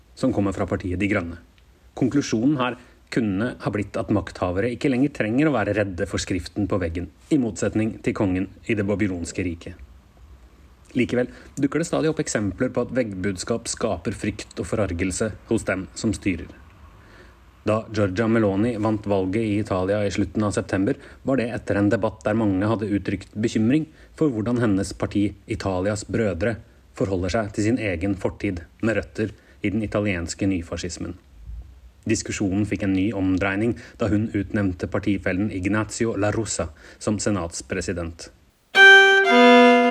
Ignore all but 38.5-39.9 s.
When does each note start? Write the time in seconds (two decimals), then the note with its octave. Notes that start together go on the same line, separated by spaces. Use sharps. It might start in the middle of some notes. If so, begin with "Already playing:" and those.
38.74 G4 G5
39.25 B3 F5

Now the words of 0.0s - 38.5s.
som kommer fra partiet De Grønne. Konklusjonen her kunne ha blitt at makthavere ikke lenger trenger å være redde for skriften på veggen, i motsetning til kongen i det babylonske riket. Likevel dukker det stadig opp eksempler på at veggbudskap skaper frykt og forargelse hos dem som styrer. Da Giorgia Meloni vant valget i Italia i slutten av september, var det etter en debatt der mange hadde uttrykt bekymring for hvordan hennes parti Italias brødre forholder seg til sin egen fortid, med røtter i den italienske nyfascismen. Diskusjonen fikk en ny omdreining da hun utnevnte partifellen Ignazio La Russa som senatspresident.